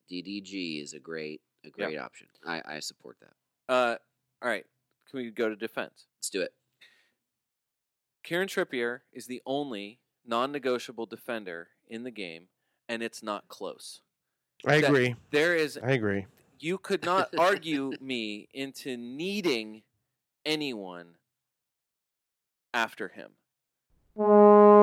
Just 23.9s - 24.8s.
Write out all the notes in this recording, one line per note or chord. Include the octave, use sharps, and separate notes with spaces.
G#3